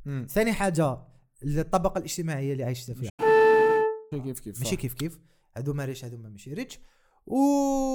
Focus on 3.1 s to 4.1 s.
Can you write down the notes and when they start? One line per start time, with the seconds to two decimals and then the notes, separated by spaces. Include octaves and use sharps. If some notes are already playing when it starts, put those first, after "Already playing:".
3.23 A4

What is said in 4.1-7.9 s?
ماشي كيف كيف. ماشي كيف كيف. هادو ما ريش هادو ما ماشي ريتش. و